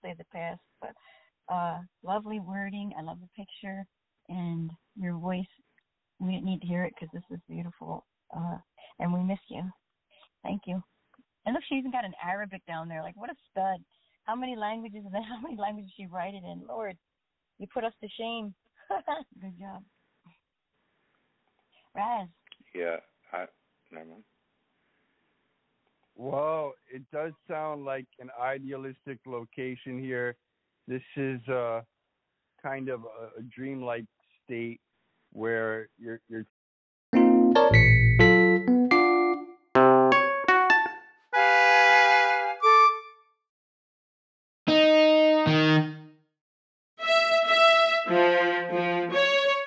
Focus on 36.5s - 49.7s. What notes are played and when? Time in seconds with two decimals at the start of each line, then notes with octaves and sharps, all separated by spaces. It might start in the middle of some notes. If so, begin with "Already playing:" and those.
37.13 A#3 C4 D#4 F4
37.55 A#4 C#5 D5 A5
37.71 A1 A#2 B6 C#7
38.19 F#3 F4 A4 B6
38.68 B3
38.91 D4 F4 F#5 D6 C7
39.75 C3
40.12 C#5
40.48 F#4
40.70 A5
41.34 G4 B4 F5 G#5
42.62 A4 D6
44.68 D#4
45.47 D#3
47.03 E5
47.46 E5
48.10 F3
48.71 F3
49.12 C#5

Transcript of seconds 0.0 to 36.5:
say the past, but uh, lovely wording. I love the picture and your voice. We need to hear it because this is beautiful, uh, and we miss you. Thank you. And look, she even got an Arabic down there. Like, what a stud! How many languages and then how many languages she write it in? Lord, you put us to shame. Good job. Raz. Yeah, I never mind. Well, it does sound like an idealistic location here. This is uh, kind of a, a dreamlike state where you're you're